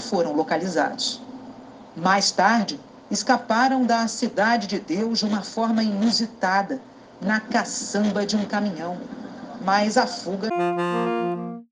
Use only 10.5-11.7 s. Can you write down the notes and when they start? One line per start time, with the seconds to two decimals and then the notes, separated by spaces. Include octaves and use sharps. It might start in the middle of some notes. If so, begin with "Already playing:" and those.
Already playing: F4
10.58 F3
10.74 F3
10.89 A#3
11.05 F4
11.19 F3
11.34 A#3